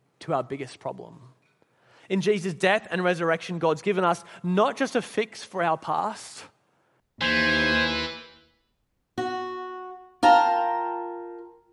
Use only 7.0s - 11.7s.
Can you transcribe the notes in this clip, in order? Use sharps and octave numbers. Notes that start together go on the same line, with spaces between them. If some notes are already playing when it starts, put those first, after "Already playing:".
D#2 E3 C5 G#5
F#4
F4 A#4 G5 A5 A#5